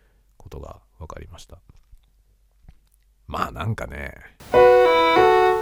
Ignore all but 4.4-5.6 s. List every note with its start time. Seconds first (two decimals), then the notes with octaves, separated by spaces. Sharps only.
4.54 F#4 B4
4.85 E4
5.16 F#4 A4